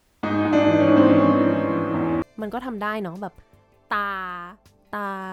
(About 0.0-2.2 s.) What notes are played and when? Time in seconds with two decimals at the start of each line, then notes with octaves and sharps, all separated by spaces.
0.23 G#2 D#4
0.45 G#2
0.53 D4
0.67 E3
0.80 C#4
0.88 G#2
0.97 C4
1.09 E3 C#4
1.30 E3
1.52 E3
1.72 E3
1.94 E2